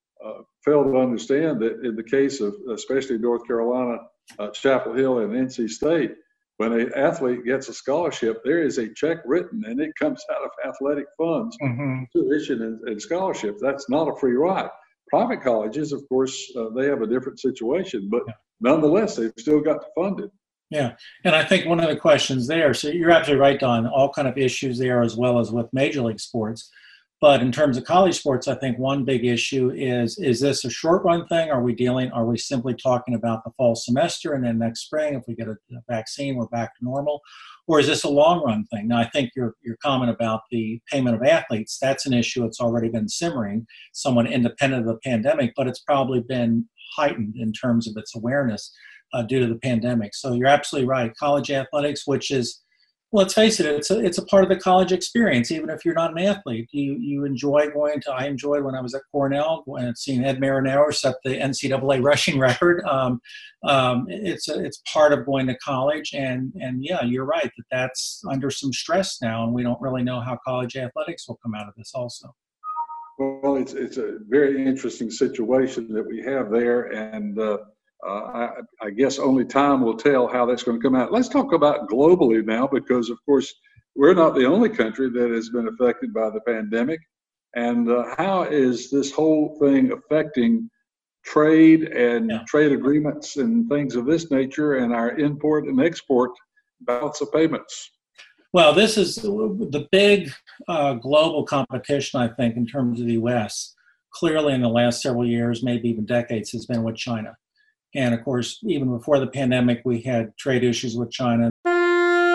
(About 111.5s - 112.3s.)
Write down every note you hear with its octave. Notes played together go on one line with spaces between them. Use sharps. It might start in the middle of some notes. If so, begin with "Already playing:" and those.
F4